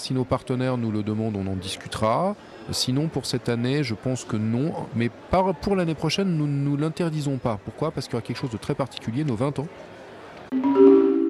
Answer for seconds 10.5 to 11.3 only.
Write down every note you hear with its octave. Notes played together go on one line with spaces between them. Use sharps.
C4
C#4
G4
E4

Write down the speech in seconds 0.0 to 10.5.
Si nos partenaires nous le demandent, on en discutera. Sinon, pour cette année, je pense que non. Mais pour l'année prochaine, nous ne nous l'interdisons pas. Pourquoi? Parce qu'il y a quelque chose de très particulier, nos 20 ans.